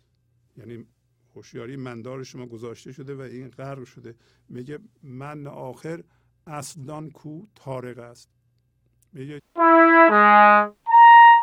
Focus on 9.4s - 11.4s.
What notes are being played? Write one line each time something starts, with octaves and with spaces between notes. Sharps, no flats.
E4
G#3
A#5